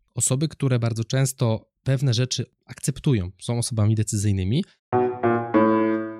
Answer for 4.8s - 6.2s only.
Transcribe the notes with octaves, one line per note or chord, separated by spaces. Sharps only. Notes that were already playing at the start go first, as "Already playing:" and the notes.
B2
A#2
A2